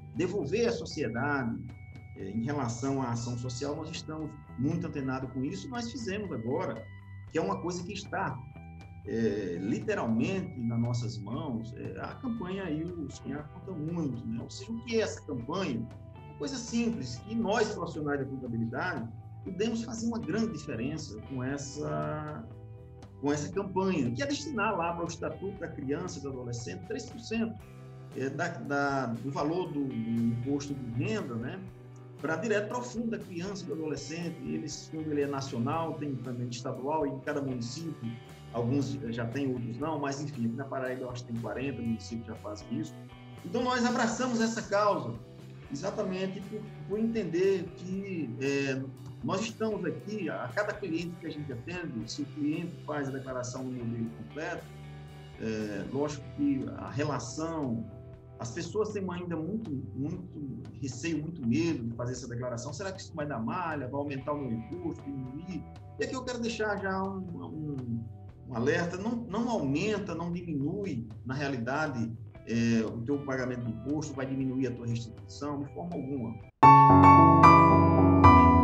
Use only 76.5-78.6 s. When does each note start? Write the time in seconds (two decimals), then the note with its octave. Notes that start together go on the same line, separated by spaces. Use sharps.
76.63 C#3 A5 C#6
76.89 F#2
77.03 A5 C#6
77.17 E3
77.43 E3 B5 D6
77.71 F#2
77.98 F#2
78.24 E2 B5 D6